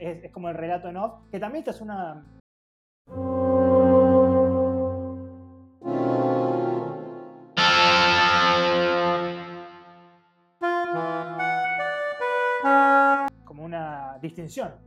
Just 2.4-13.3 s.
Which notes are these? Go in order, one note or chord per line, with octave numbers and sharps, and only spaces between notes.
F#2 C4
B2 D#3 A3 C4 C#4 F4
F3 A4
F4
E3
F#5
D5
B4
C#4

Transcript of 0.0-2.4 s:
Es, como el relato en off, que también es una